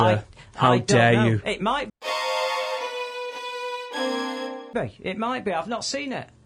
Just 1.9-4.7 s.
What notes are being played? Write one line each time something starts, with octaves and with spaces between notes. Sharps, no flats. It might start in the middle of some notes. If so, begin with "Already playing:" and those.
C5 D#5 F5 A5 A#5 C#6
B4
B4
A#3 C4 D4 G#6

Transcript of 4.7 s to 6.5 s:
be. It might be. I've not seen it.